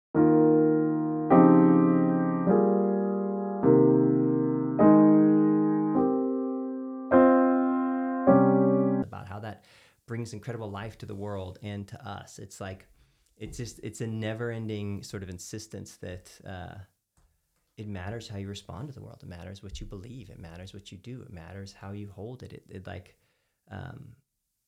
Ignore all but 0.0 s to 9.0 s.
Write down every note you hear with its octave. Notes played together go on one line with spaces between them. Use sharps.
D#3 A#3 F4
C#3 F3 C4 D#4 G4
G3 A#3 F4 G#4
C3 D#3 A#3
D#3 G#3 D#4 G#4 D#5
C4 G4 A#4
C4 F4 C5 D#5
C3 G3 C#4 G4 C#5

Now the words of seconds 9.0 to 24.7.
About how that brings incredible life to the world and to us. It's like it's just it's a never-ending sort of insistence that uh, it matters how you respond to the world. It matters what you believe. It matters what you do. It matters how you hold it. It, it like um,